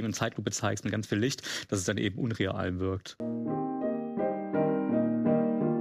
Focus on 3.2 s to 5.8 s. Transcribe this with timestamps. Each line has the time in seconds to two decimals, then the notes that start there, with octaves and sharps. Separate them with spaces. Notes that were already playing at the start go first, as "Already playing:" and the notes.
Already playing: A#2 A#3 D#4
3.46 D#3 C4 G4
3.81 A#3 G4 D#5
4.17 G3 D#4 G4 C5
4.53 D#3 G3 C4 D#4 A#4
4.89 A#2 A#3 D#4
5.25 D#3 G3 A#3 D#4
5.60 D#3 G3 A#3 F4